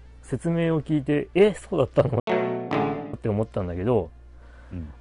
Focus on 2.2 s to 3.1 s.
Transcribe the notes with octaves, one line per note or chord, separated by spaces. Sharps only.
B2 F#3 A3
A1 D3 G#3